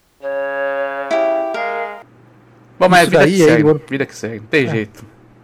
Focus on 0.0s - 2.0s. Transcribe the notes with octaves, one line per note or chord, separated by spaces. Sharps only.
C#3 C#5
E4 G4
G#3 A#4 F5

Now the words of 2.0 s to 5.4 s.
Bom, mas vida que segue. Aí, vida que segue, não tem é. jeito.